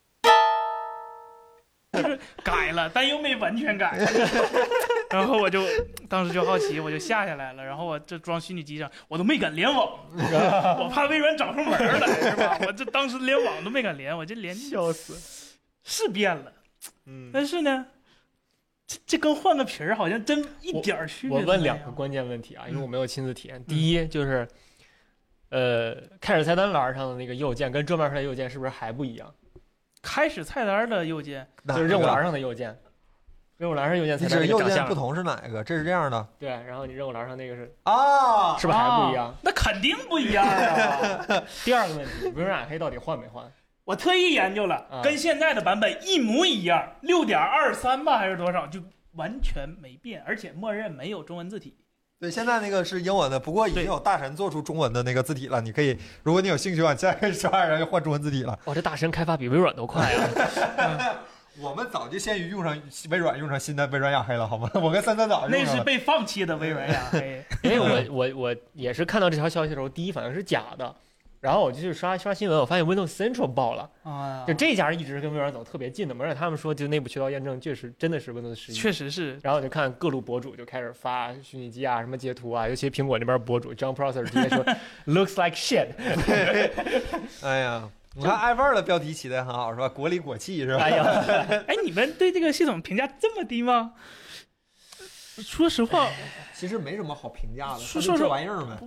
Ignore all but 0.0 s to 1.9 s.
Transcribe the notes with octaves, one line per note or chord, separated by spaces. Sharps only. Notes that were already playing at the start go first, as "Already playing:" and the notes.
A#4 D#5 E5 A5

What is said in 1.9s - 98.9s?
就是改了，但又没完全改。然后我就当时就好奇，我就下下来了。然后我这装虚拟机上，我都没敢联网，我怕微软找上门来，是吧？我这当时连网都没敢连，我这连笑死。是变了，嗯，但是呢，这这跟换个皮儿好像真一点儿区别我都没有。问两个关键问题啊，因为我没有亲自体验。第一就是，呃，开始菜单栏上的那个右键跟桌面上的右键是不是还不一样？开始菜单的右键，就是任务栏上的右键，任务栏上右键菜你单指右键不同是哪一个？这是这样的对，然后你任务栏上那个是啊是不是还不一样啊？那肯定不一样啊！第二个问题，微软黑到底换没换？我特意研究了，啊跟现在的版本一模一样，六点二三吧还是多少，就完全没变，而且默认没有中文字体。对，现在那个是英文的，不过已经有大神做出中文的那个字体了。你可以，如果你有兴趣的话，你现在可以刷，然后换中文字体了。哇，这大神开发比微软都快啊！我们早就先于用上微软用上新的微软雅黑了，好吗？我跟三三早就那。是被放弃的微软雅黑。因为我我我也是看到这条消息的时候，第一反应是假的，然后我就去刷刷新闻，我发现 Windows Central 爆了，啊就这家一直是跟微软走特别近的嘛，而且他们说就内部渠道验证确实真的是 Windows 十一。确实是，然后我就看各路博主就开始发虚拟机啊，什么截图啊，尤其苹果那边博主 John Prosser 直接说 looks like shit，哎呀，你看 iPhone 的标题起的很好，是吧？国里国气是吧？哎呀，哎，你们对这个系统评价这么低吗？说实话，其实没什么好评价的，说说这玩意儿呗。